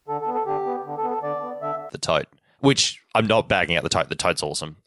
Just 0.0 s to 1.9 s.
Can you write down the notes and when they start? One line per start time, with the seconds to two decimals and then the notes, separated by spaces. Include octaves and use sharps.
0.08 D3 A4
0.21 A4
0.27 B3
0.34 A4
0.46 D3 G4
0.66 B3
0.85 D3
0.97 A4
1.03 B3
1.10 A4
1.23 D3 D5
1.42 B3
1.61 D3 E5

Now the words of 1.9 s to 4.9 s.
the tote, which I'm not bagging out the tote. The tote's awesome.